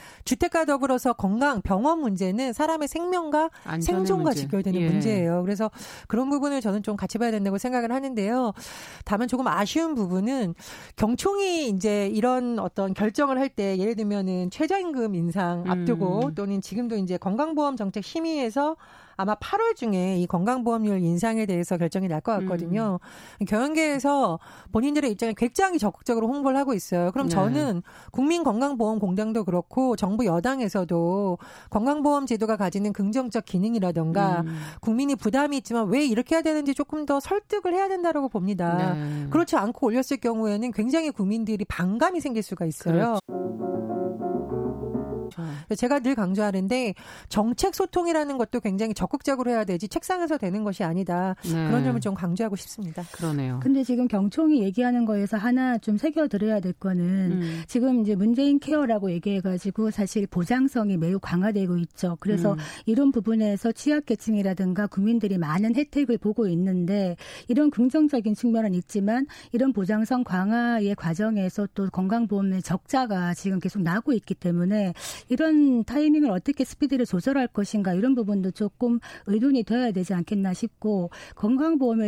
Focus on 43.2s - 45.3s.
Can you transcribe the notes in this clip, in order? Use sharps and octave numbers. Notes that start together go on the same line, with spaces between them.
F#3 C#4 F4
A2
F#3 C#4 F4
A2
F#3 C#4 F4
A2
F#3 C#4 F4
C#2
B2 A3
C#2
B2 A3
C#2
B2 A3